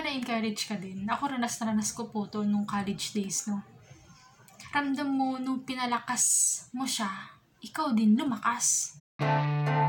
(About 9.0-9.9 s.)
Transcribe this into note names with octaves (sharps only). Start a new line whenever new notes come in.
A#2 D3 A3 C4
A#2 A3 C4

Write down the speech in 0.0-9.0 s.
na-encourage ka din? Ako ranas na ranas ko po to nung college days, no? Ramdam mo nung pinalakas mo siya, ikaw din lumakas,